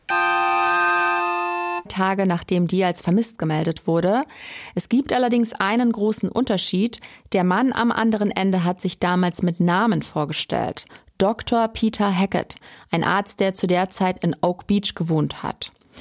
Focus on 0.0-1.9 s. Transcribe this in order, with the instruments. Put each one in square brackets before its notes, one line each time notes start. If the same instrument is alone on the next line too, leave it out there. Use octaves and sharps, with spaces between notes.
[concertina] F4 A5 [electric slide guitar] G5 [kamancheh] D#6